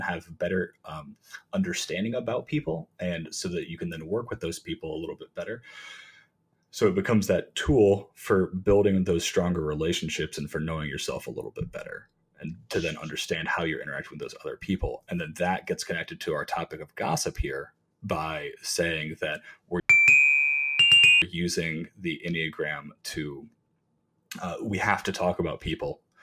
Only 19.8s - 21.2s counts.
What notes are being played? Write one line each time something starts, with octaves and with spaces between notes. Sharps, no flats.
D7
D#7
F7
F7
D#7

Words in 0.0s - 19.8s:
have better um, understanding about people, and so that you can then work with those people a little bit better. So it becomes that tool for building those stronger relationships and for knowing yourself a little bit better and to then understand how you're interacting with those other people. And then that gets connected to our topic of gossip here, by saying that we're